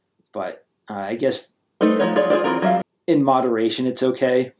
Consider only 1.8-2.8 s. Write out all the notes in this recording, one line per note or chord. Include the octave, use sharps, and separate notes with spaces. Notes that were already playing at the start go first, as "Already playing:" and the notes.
A3 D#4 A4 B4 C5
F3 F#3 D#4 C#5
F4 G#4 C#5 D5
F4 G#4 C5 D5
E3 C4 F4 A#4 A#5
F#3 G3 E5 F5